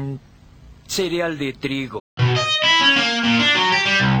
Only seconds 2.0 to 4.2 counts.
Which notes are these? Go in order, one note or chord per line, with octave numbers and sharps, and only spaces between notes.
B2
D#5
E4
C#4
A#3
A#2
D4
F#3
G4
G3
C2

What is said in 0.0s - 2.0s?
cereal de trigo.